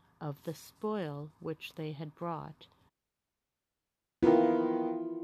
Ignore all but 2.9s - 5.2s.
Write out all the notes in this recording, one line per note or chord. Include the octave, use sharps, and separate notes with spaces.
D#3 A#3 B3 E4 F4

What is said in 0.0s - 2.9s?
of the spoil which they had brought,